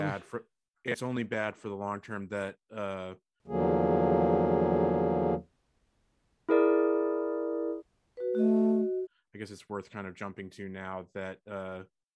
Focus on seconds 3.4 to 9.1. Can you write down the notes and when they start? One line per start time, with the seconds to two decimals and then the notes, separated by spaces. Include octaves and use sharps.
3.48 E2 D3 F3 F#3 A#3 G#4
6.49 E4 G#4 A#4 D5
8.17 F#4 B4
8.35 A3 F#4 D#5